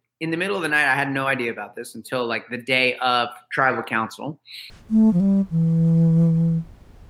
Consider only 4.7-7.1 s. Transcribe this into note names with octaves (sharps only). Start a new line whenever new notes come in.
A3
F3
G3
E3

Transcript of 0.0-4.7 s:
in the middle of the night. I had no idea about this until like the day of tribal council.